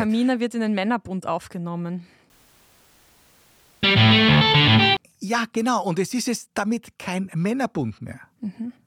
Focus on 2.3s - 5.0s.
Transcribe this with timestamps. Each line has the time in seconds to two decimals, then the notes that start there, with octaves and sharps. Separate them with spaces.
3.84 G3
3.97 A2
4.11 A3
4.28 D2
4.41 A4
4.54 D3
4.67 A2
4.79 G4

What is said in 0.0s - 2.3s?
Pamina wird in den Männerbund aufgenommen.